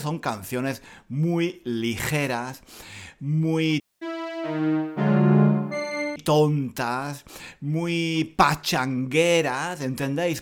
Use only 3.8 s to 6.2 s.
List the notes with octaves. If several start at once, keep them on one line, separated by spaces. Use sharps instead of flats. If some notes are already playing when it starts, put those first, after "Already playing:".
E4
D#3
D3 F#3 G#3 F4
D4 C7